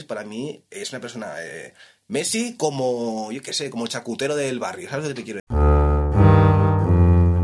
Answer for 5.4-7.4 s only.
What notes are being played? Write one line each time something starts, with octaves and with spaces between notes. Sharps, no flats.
D2
G2 D#3
F2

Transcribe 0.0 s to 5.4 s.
Para mí es una persona... eh, Messi como, yo qué sé, como el chacutero del barrio, ¿sabes lo que te quiero